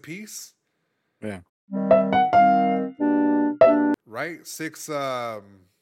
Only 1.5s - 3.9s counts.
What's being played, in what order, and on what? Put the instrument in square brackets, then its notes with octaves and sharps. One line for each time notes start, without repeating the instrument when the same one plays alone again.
[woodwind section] D#3 G3 C4
[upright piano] E5
F#5
[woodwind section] D#3 G3 C4 [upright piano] F5
[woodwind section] B2 G3 A#3 D4
[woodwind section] B2 G3 A#3 D4 [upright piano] E5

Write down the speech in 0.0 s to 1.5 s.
piece, Yeah.